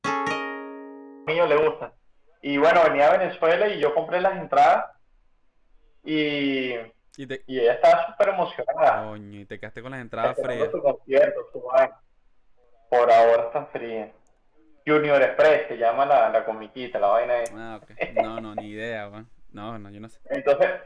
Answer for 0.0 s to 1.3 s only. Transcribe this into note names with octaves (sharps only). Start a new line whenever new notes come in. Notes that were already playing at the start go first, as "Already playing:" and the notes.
C#4 G#4 A4
A#4 D#5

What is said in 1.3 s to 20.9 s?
niños le gustan. Y bueno, venía a Venezuela y yo compré las entradas y, Y te, y ella estaba súper emocionada. coño, y te quedaste con las entradas frías. su concierto, su vaina. Por ahora están frías. Junior Express se llama la, la comiquita, la vaina es. Ah. No, no, ni idea, weón. No, no, yo no sé. Entonces,